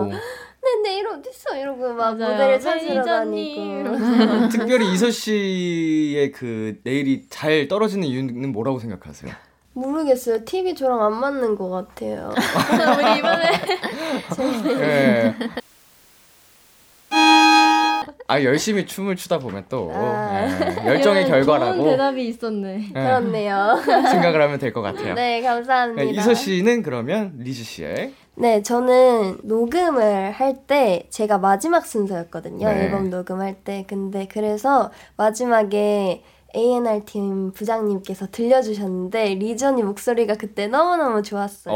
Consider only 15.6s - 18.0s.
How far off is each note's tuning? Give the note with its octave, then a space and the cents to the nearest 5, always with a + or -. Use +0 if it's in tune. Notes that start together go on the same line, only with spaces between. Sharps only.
D#4 +20 G#5 +0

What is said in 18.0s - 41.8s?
아 열심히 춤을 추다 보면 또 아. 예, 열정의 결과라고 좋은 대답이 있었네. 예, 그렇네요. 생각을 하면 될 것 같아요. 네, 감사합니다. 예, 이서 씨는 그러면 리즈 씨의 네, 저는 녹음을 할 때 제가 마지막 순서였거든요. 네. 앨범 녹음할 때. 근데 그래서 마지막에 A&R 팀 부장님께서 들려주셨는데 리전이 목소리가 그때 너무너무 좋았어요.